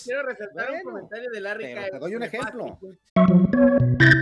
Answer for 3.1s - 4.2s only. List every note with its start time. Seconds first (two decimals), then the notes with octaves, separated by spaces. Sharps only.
3.16 F#3 E5 C#6
3.28 F3 F#3
3.53 B3 C#5
3.80 B2
4.00 C3 E4 G6 A6 A#6